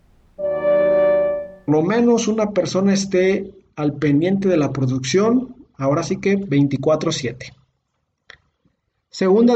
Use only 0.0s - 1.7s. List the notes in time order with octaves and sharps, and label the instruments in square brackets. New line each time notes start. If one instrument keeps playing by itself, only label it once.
[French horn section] D#2 F#3 D5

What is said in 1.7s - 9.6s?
lo menos una persona esté al pendiente de la producción, ahora sí que 24/7. Segunda